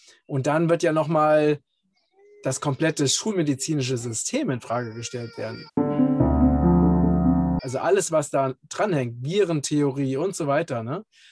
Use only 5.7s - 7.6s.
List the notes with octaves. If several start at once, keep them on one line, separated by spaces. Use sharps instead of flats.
D3
C4
D2
C4
F3
D3
D3
C4